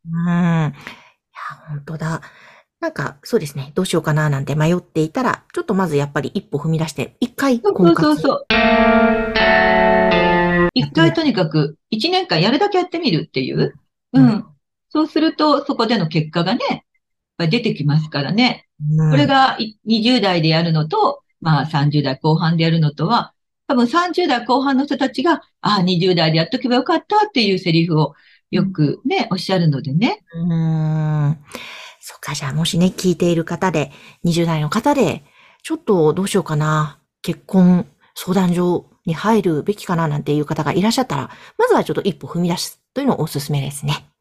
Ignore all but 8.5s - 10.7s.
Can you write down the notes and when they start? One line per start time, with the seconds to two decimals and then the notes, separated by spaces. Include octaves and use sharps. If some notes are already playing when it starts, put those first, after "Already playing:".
8.51 A3 A#3
9.36 F#3 A3
10.11 F3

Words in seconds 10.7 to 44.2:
一回とにかく、一年間やるだけやってみるっていう。ううんん。そうすると、そこでの結果がね、出てきますからね。うんこれがい20代でやるのと、まあ30代後半でやるのとは、多分30代後半の人たちが、ああ、20代でやっとけばよかったっていうセリフを よくね、おっしゃるのでね。うーん。そっか、じゃあもしね、聞いている方で、20代の方で、ちょっとどうしようかな、結婚相談所に入るべきかななんていう方がいらっしゃったら、まずはちょっと一歩踏み出すというのをおすすめですね。